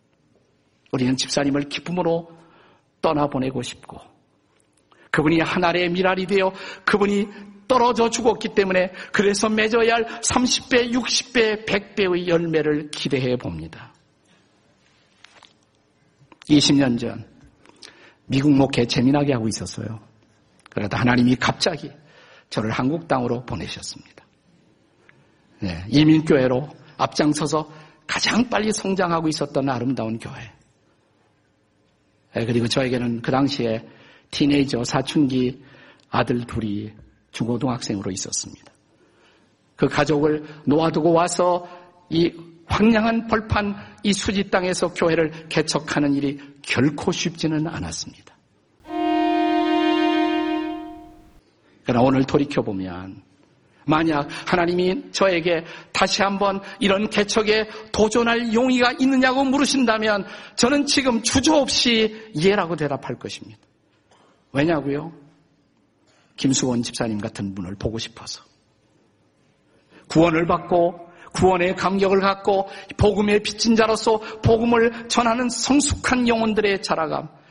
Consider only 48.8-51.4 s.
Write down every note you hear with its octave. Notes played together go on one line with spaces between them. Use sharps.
D#4 F4